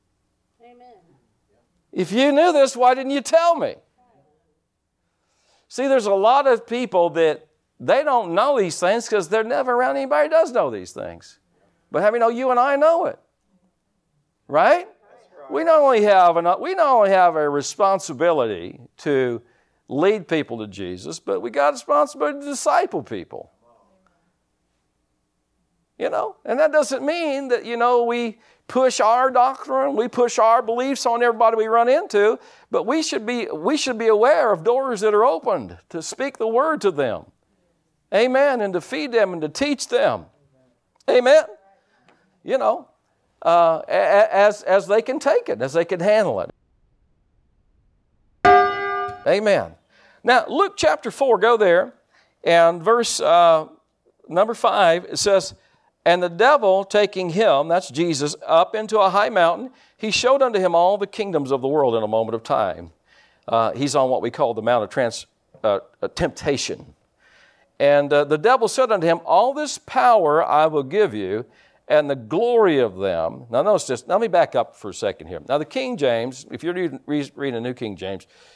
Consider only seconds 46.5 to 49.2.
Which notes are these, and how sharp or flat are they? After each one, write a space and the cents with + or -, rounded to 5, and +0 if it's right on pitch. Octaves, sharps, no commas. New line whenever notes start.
G4 +30 F#5 -45